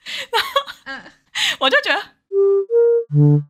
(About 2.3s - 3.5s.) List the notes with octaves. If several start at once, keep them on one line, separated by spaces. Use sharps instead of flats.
G4
A#4
D3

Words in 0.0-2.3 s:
然后嗯，我就觉得